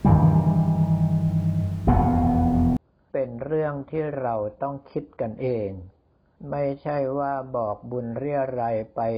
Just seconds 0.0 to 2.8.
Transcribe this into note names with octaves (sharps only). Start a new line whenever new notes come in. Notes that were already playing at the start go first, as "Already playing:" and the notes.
G2 D#3 E3 G3
E1 F2 B2 B3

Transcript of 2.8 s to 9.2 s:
เป็นเรื่องที่เราต้องคิดกันเองไม่ใช่ว่าบอกบุญเรียรายไป